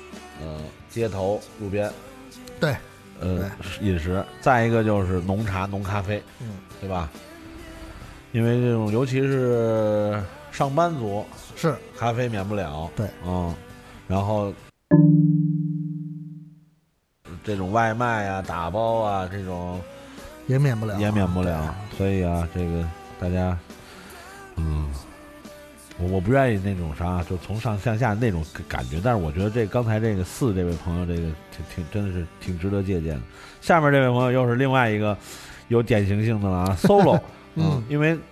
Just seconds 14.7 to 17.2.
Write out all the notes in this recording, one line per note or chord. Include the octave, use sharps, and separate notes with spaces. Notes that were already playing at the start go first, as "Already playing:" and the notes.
D#3 F3 D4